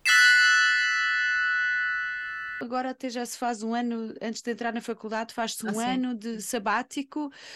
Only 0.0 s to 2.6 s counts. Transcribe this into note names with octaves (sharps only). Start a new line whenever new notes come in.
E6 F#6 A6 B6 C7 E7